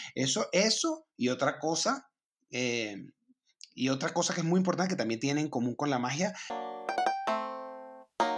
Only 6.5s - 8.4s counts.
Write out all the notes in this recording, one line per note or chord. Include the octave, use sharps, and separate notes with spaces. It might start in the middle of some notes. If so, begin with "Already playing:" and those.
Already playing: F#3 A#3 D4
G5
F#5
G5
A3 C4
F#3 A#3 D#4